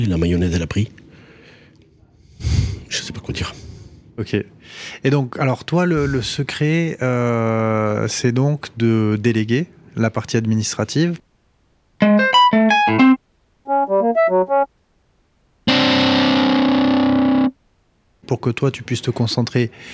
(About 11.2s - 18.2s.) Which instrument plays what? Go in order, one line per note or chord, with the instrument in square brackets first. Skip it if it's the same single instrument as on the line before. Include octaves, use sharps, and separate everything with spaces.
[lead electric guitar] G#3
C5
B5
A3
G#5
A2
C4
[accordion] C#4
G3
A#3
E5
F#3
C#4
[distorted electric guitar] C4 D4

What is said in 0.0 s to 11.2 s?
La mayonnaise, elle a pris. Je sais pas quoi dire. Ok. Et donc, alors toi, le, le secret, euh, c'est donc de déléguer la partie administrative